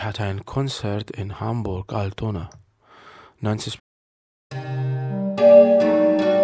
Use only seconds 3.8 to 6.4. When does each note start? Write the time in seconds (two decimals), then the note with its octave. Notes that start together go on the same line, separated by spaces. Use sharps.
4.51 C3 D#3
5.09 G3
5.37 A#3 G4 G#4 D5
5.80 F#3 G3 A3 D#4
6.19 G3 F#4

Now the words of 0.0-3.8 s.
hatte ein Konzert in Hamburg, Altona. 90